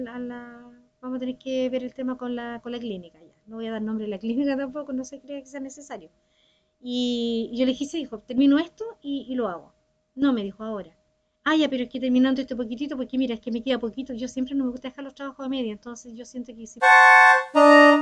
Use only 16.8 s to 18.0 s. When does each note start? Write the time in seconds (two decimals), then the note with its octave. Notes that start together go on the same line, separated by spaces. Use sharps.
16.82 C5 F#5 A5 C#6
17.56 D4 D#5 A#5